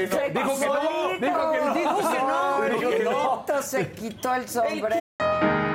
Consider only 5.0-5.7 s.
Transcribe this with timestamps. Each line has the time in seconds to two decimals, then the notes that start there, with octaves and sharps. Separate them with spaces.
5.20 F1 D#5
5.41 D#2 D#3 G#3 A#4